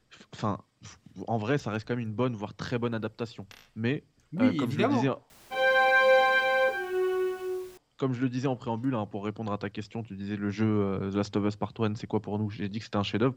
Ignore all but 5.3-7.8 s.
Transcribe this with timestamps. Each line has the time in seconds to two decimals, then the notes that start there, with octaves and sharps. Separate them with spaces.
5.54 C5 G5
6.74 F#4